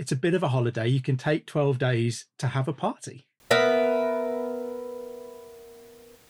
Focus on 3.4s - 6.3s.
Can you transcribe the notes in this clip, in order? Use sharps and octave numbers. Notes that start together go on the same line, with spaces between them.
B3 A#4 B4 E5